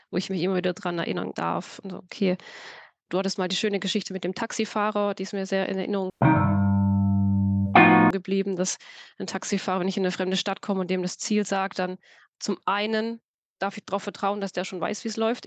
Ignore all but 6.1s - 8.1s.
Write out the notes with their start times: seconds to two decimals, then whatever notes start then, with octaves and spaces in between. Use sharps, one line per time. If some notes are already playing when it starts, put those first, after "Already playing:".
6.22 C2 D#3
6.36 G2
7.75 A2 F3 B3 D#4 F4 F#4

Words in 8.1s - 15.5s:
geblieben, dass ein Taxifahrer, wenn ich in eine fremde Stadt komme und dem das Ziel sagt, dann zum einen darf ich darauf vertrauen, dass der schon weiß, wie es läuft.